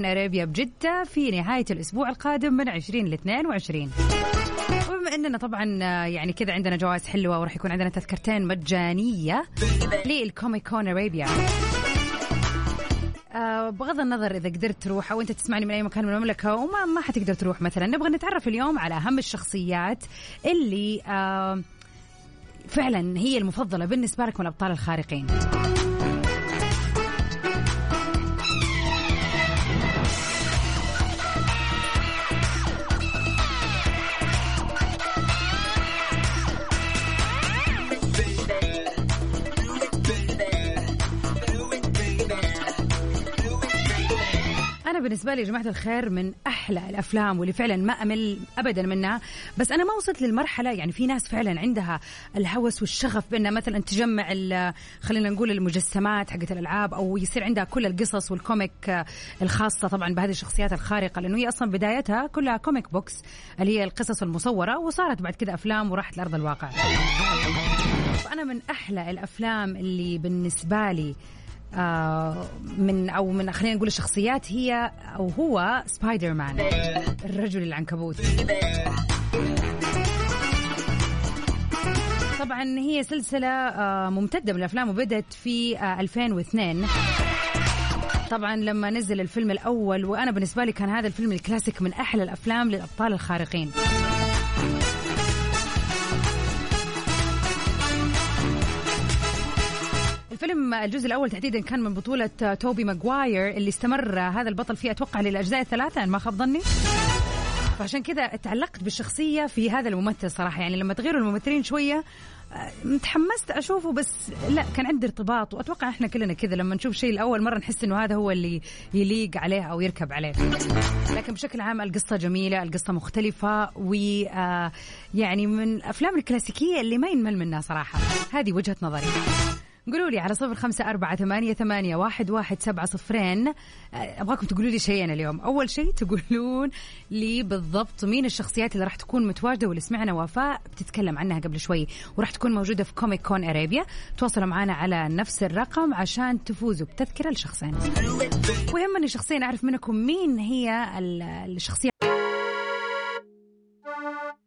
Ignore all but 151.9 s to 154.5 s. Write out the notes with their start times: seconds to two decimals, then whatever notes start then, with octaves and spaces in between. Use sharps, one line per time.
152.02 G#3 F4 A#4 C#5 B5
153.85 D4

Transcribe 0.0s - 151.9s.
Arabia بجدة في نهاية الأسبوع القادم من 20 ل 22 وبما أننا طبعا يعني كذا عندنا جوائز حلوة وراح يكون عندنا تذكرتين مجانية لل Comic Con Arabia آه بغض النظر إذا قدرت تروح أو أنت تسمعني من أي مكان من المملكة وما ما حتقدر تروح مثلا نبغى نتعرف اليوم على أهم الشخصيات اللي آه فعلا هي المفضلة بالنسبة لك من الأبطال الخارقين. بالنسبة لي يا جماعة الخير من أحلى الأفلام واللي فعلا ما أمل ابدا منها. بس أنا ما وصلت للمرحلة يعني في ناس فعلا عندها الهوس والشغف بأنها مثلا تجمع خلينا نقول المجسمات حقت الألعاب أو يصير عندها كل القصص وال comic الخاصة طبعا بهذه الشخصيات الخارقة لأنه هي أصلا بدايتها كلها comic books اللي هي القصص المصورة وصارت بعد كذا أفلام وراحت لأرض الواقع. فانا من أحلى الأفلام اللي بالنسبة لي آه من أو من خلينا نقول الشخصيات هي أو هو سبايدر مان الرجل العنكبوت. طبعا هي سلسلة آه ممتدة من الأفلام وبدت في آه 2002 طبعا لما نزل الفيلم الأول وأنا بالنسبة لي كان هذا الفيلم الكلاسيك من أحلى الأفلام للأبطال الخارقين. الفيلم الجزء الأول تحديدا كان من بطولة توبي ماجواير اللي استمر هذا البطل فيه أتوقع للأجزاء الثلاثة ان ما خاب ظني. فعشان كذا تعلقت بالشخصية في هذا الممثل صراحة. يعني لما تغيروا الممثلين شوية متحمست أشوفه بس لا كان عندي ارتباط. وأتوقع إحنا كلنا كذا لما نشوف شيء لاول مرة نحس إنه هذا هو اللي يليق عليه أو يركب عليه. لكن بشكل عام القصة جميلة القصة مختلفة و يعني من الافلام الكلاسيكية اللي ما ينمل منها صراحة. هذه وجهة نظري. قولوا لي على صفر خمسة أربعة ثمانية, ثمانية واحد, واحد سبعة صفرين. أبغاكم تقولوا لي شيئين اليوم. أول شيء تقولون لي بالضبط مين الشخصيات اللي راح تكون متواجدة واللي سمعنا وفاء بتتكلم عنها قبل شوي وراح تكون موجودة في كوميك كون أرابيا تواصلوا معنا على نفس الرقم عشان تفوزوا بتذكرة لشخصين. ويهمني شخصيا أعرف منكم مين هي الشخصية